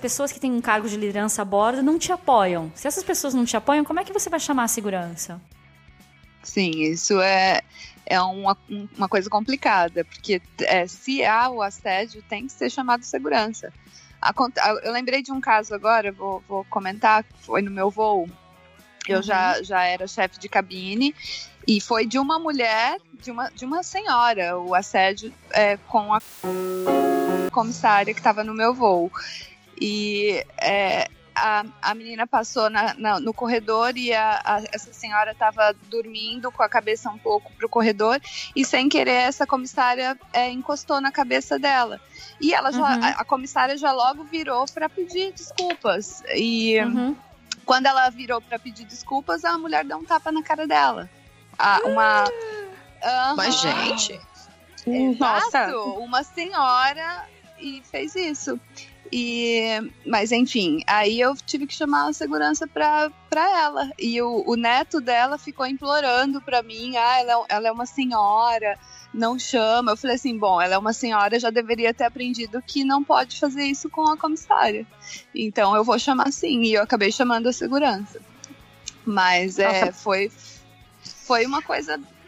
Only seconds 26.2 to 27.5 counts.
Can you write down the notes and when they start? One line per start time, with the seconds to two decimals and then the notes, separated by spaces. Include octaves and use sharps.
26.44 F#3
26.86 C#4 F4 G#4 C#5
27.28 F#3